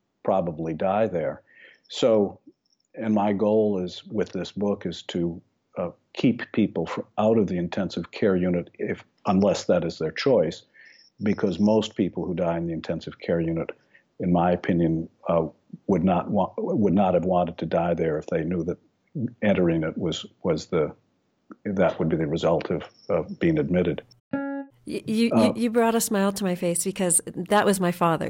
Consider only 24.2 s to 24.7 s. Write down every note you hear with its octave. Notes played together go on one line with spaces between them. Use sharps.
C#4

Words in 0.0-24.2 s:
probably die there. So, and my goal is with this book is to uh, keep people out of the intensive care unit if unless that is their choice, because most people who die in the intensive care unit, in my opinion, uh, would not want, would not have wanted to die there if they knew that entering it was was the that would be the result of, of being admitted.